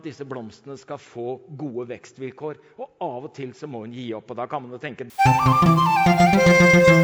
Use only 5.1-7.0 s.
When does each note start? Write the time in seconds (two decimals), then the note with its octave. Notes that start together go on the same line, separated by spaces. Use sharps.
5.19 G5
5.26 C3 A5
5.39 D6
5.46 C3 C6
5.52 D6
5.62 F3
5.66 E3 D6
5.76 C6
5.86 A5
5.96 G5
6.06 F3 F5
6.17 F3 F5
6.27 G5
6.33 G3
6.36 C5
6.46 F3
6.60 F3
6.73 F3
6.88 E3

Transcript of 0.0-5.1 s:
at disse blomstene skal få gode vekstvilkår. Og av og til så må hun gi opp. Og da kan man jo tenke